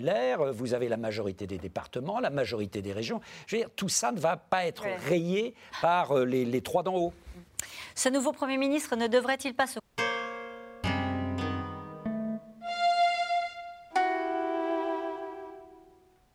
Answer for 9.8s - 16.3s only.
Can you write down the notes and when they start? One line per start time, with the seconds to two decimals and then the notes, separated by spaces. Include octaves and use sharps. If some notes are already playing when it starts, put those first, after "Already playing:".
9.98 A#3 C5 C#5
10.84 F#2 C3 G3 G#3 C4
11.38 D#3 B3
12.06 A3
12.66 F5
13.96 E4 F#4 G4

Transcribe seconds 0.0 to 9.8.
LR, vous avez la majorité des départements, la majorité des régions. Je veux dire, tout ça ne va pas être Ouais. rayé par euh, les, les trois d'en haut. Ce nouveau Premier ministre ne devrait-il pas se